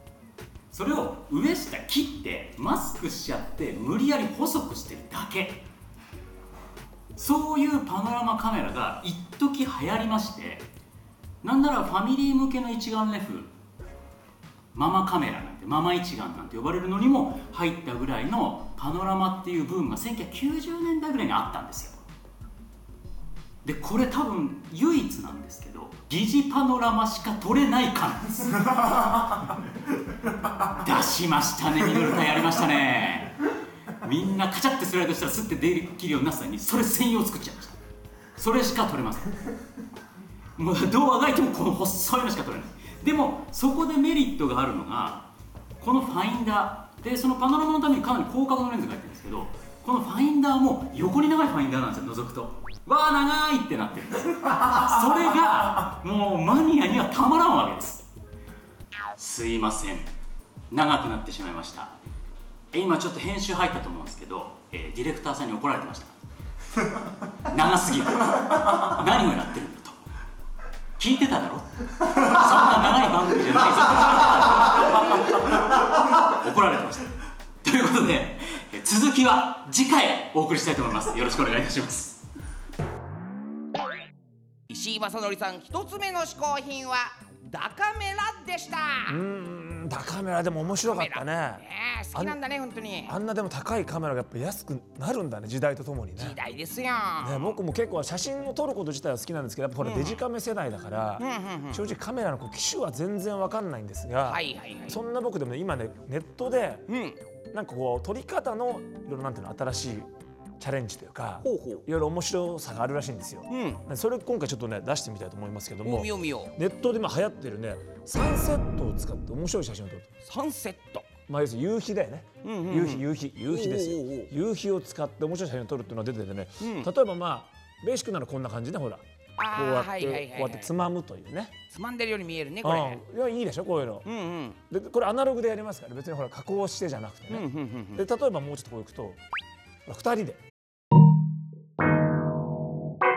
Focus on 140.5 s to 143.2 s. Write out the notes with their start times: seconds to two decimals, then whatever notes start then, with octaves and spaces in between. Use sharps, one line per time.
140.91 B2 D#3 G3 A#5
141.79 G1 D#2 D#4
143.01 F#4 B4 C5